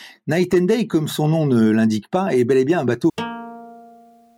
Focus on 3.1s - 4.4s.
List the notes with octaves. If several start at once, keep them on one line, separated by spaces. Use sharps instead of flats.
A#3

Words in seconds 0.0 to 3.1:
Night and Day, comme son nom ne l'indique pas, est bel et bien un bateau